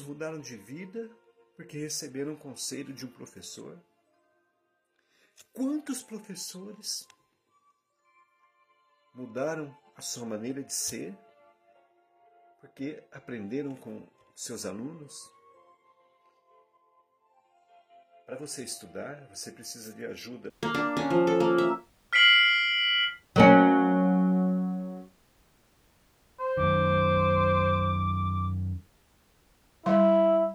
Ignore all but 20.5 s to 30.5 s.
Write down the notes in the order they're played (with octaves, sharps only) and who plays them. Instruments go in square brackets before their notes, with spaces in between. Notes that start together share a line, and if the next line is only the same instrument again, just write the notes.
[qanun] A#3
D4
C#4
F3
A4
A#3
E5
[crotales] F6 B6 C7 D7 F#7
[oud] F#3 A#3 C#4
[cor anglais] C5
[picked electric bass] F#2 D#3 [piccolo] D6
[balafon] G3 C6 [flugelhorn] E4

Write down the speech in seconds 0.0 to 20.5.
mudaram de vida porque receberam um conselho de um professor? Quantos professores mudaram a sua maneira de ser porque aprenderam com seus alunos? Para você estudar, você precisa de ajuda